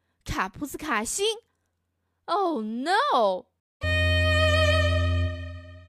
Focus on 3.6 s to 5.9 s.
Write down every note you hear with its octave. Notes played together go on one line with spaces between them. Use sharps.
F2 D#5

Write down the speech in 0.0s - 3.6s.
Kapuskasing. Oh no!